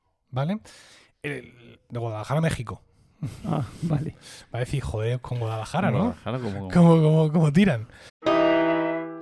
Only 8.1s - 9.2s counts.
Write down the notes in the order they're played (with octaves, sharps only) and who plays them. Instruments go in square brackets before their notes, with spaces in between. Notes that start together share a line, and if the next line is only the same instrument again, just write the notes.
[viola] E3 [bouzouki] D#4 [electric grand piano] E4 G4 [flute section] E5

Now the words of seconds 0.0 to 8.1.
¿Vale? El- de Guadalajara, México. Ah, vale. Va a decir, joder, con Guadalajara, ¿no? Guadalajara, como- Como, como, como tiran.